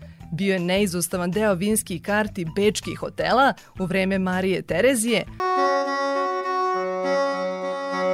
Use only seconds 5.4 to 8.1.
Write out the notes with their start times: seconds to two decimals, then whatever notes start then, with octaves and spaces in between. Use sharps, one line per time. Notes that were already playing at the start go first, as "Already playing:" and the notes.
Already playing: F#4
5.57 C#4
5.86 C#4
6.15 F#4
6.44 F#4
6.75 F#3
7.04 C#4
7.33 F#3
7.63 C#4
7.92 F#3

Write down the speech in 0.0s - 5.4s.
bio je neizostavan deo vinskih karti bečkih hotela u vreme Marije Terezije,